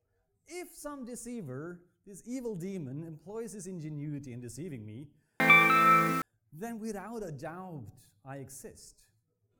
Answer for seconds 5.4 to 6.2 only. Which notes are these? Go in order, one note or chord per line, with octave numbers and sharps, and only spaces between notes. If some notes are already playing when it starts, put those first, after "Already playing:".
Already playing: E3 A3 C4
D6
E6